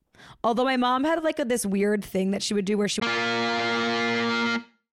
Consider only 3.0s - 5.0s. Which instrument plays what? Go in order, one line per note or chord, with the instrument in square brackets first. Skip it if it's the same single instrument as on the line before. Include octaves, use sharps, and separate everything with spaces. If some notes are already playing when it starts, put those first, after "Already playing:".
[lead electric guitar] A#3 F4